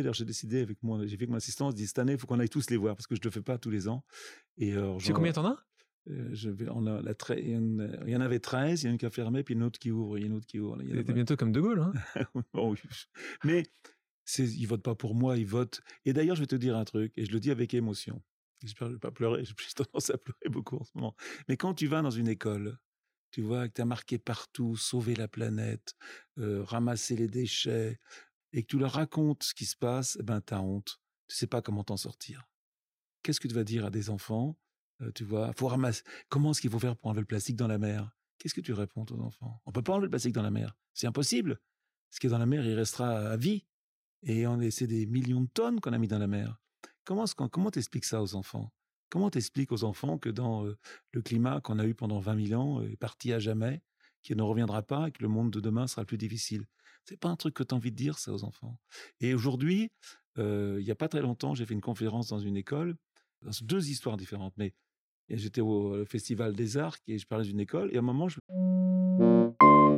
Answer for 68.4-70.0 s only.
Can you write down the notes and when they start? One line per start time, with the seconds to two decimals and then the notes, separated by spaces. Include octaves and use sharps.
68.51 F#3
69.19 A#2
69.61 D2 C6